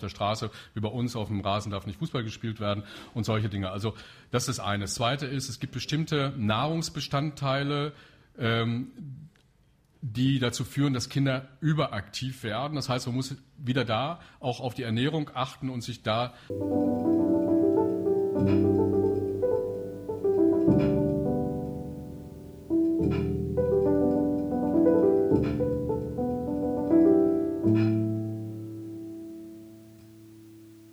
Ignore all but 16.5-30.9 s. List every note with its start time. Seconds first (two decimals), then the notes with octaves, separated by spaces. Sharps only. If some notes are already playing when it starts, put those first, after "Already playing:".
Already playing: A1 G2 E3 G3 B4
16.61 D4
16.71 B3
16.75 D4
16.85 B3
16.90 D4
17.05 E4
17.19 D4
17.26 E4
17.33 D4
17.48 E4
17.63 G4
17.77 A4
18.06 G4
18.35 G1 G2 G3 D4
18.49 E4
18.64 G4
18.78 A4
18.93 G4
19.03 A4
19.12 G4
19.42 B4
19.51 A4
20.09 A4
20.24 G4
20.38 E4
20.53 E4
20.67 E1 D2 D3 G3 D4
20.96 D4
21.25 B3
22.70 E4
22.99 E1 E2 D3 G3 A4
23.57 B4
23.71 G4
23.86 D4
24.01 B3
24.15 D4
24.51 B3
24.63 D4
24.73 E4
24.86 B4
24.94 A4
25.03 G4
25.31 E1 D2 D3 A4
25.60 B4
25.89 A4
26.18 B3
26.47 D4
26.62 B3
26.77 D4
26.90 E4
27.05 G4
27.63 A2 A3 E4